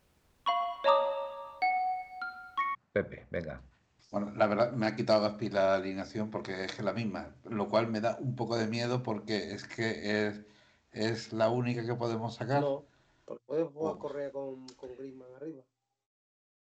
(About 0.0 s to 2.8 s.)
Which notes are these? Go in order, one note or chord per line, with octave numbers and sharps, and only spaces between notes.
F5 B5 C#6
C#5 D#5 A5 A#5 D6 D#6
F#5
F6
C#6 A#6 C#7